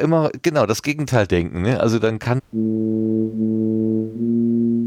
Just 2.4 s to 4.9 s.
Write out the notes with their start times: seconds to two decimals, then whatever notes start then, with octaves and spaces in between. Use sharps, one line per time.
2.54 A2
3.36 A2
4.17 A#2